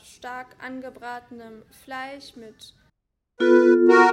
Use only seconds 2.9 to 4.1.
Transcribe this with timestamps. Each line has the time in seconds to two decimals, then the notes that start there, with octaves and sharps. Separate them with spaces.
3.40 B3 F4 A4 B4
3.88 F#4 A#4